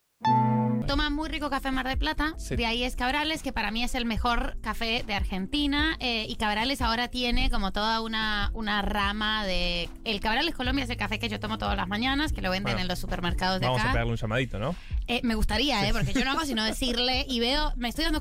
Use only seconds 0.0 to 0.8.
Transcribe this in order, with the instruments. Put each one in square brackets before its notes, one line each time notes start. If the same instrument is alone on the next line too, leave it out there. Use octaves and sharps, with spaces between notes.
[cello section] B2 A3 [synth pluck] A5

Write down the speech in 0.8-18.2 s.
toma muy rico café en Mar del Plata. Sí. De ahí es Cabrales, que para mí es el mejor café de Argentina. eh, y Cabrales ahora tiene como toda una, una rama de. El Cabrales Colombia es el café que yo tomo todas las mañanas, que lo venden Bueno, en los supermercados de Vamos a acá. pegarle un llamadito, ¿no? Eh, me gustaría, eh, porque yo no hago sino decirle y veo, me estoy dando